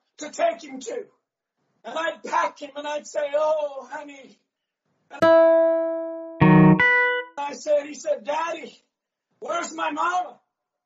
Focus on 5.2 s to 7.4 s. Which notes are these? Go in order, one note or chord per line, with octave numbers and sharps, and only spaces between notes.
E4
D#3 F#3
B4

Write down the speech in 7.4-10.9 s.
I said, he said, daddy, where's my mama?